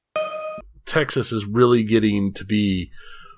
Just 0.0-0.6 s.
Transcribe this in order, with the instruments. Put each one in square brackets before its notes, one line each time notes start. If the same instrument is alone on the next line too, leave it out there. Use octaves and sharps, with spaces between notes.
[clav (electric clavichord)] D#5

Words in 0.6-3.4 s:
Texas is really getting to be